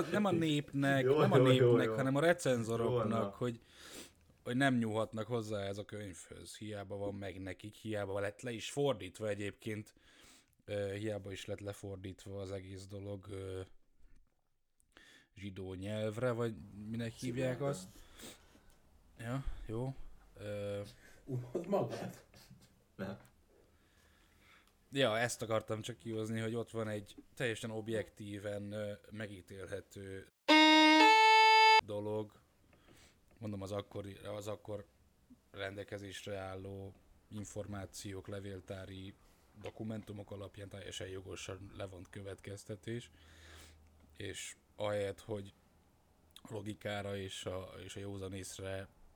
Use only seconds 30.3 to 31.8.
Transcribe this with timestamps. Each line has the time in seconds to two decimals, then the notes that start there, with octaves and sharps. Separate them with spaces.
30.49 D#4
31.00 A4